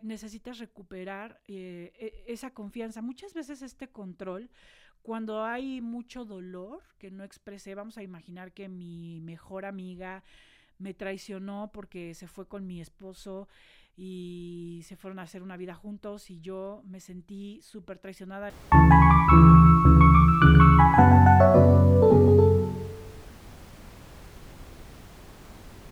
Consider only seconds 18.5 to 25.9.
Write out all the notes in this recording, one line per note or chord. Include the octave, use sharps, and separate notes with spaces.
D2 C#3 E3 A5 C#6
G#5 B5
C#6
B5 D6
D2 C#3 E3 C#6 E6
D2 C#3 E3
C#6
D6
E6
D2 C#3 E3 D6 F#6
F#6
C#6 E6
G#5 B5
G#5
F#2 C#3 F#3 B3 F#5 A5
F#5 A5
F#5 A5
C#5 E5
F#2 C#3 F#3 B3 B4 D5
A4
F#2 C#3 F#3 B3 G#4
G#4
A4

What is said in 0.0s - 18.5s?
necesitas recuperar eh, e, esa confianza. Muchas veces este control cuando hay mucho dolor que no expresé, vamos a imaginar que mi mejor amiga me traicionó porque se fue con mi esposo y se fueron a hacer una vida juntos y yo me sentí súper traicionada,